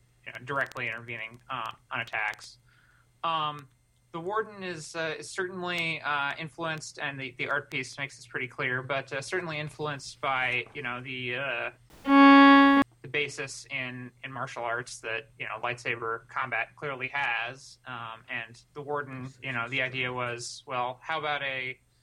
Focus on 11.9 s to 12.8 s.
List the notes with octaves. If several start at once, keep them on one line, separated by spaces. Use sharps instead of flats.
C#4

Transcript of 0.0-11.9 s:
you know, directly intervening uh, on attacks. Um, the warden is uh, is certainly uh, influenced, and the, the art piece makes this pretty clear. But uh, certainly influenced by you know the uh,